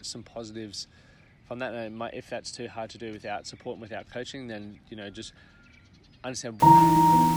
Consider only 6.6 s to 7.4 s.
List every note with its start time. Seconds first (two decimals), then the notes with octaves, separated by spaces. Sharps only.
6.62 E3 A#5
6.79 D#4
6.96 E3
7.12 B3